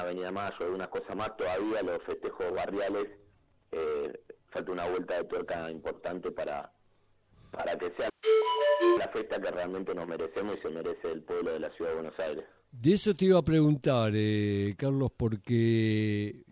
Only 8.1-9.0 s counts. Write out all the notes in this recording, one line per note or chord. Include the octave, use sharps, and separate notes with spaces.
A4
B5
D5
F4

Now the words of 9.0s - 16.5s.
la fiesta que realmente nos merecemos y se merece el pueblo de la ciudad de Buenos Aires De eso te iba a preguntar, eh, Carlos, porque